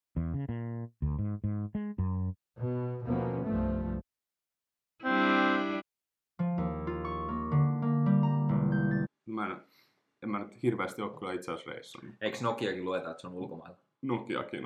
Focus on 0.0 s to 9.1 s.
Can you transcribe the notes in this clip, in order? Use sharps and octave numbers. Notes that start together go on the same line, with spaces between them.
E2
C#3
A#2
D2
G#2
G#2
G#3
F#2
B2
D#2 B2 F3 A#3 B3 C#4
C2 G2 F3 A3
G3 C4 D4 E4
F3
D#2
F4
C#6
A#3
D3
A#3
G3
A#5
E1
G6
A6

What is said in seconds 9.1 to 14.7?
mä en, en mä nyt hirveästi ole kyllä itse asiassa reissannut. Eikö Nokiakin lueta, että se on ulkomailla? Nokiakin